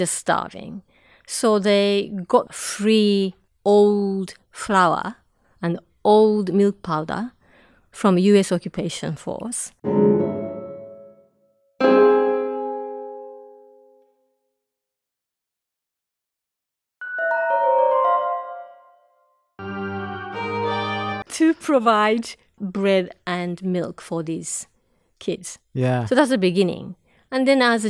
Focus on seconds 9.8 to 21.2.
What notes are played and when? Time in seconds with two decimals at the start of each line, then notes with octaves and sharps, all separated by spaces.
9.84 F2 D3 E3 F#3 G#3 B3
10.19 C#5 E5
11.80 C4 G#4
17.01 F#6
17.19 E5
17.31 A#5
17.50 C#5
17.63 C5
17.78 D5
17.91 C6
18.04 F5
19.59 G2 G4 F6
19.99 F#4 G5
20.33 G#2 D#4 A#4
20.65 D5 G5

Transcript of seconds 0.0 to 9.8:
starving. So they got free old flour and old milk powder from U.S. occupation force